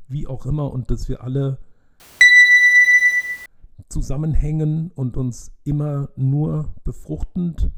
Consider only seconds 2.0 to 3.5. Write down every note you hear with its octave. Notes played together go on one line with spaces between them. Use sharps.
B6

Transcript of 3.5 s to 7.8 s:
zusammenhängen und uns immer nur befruchtend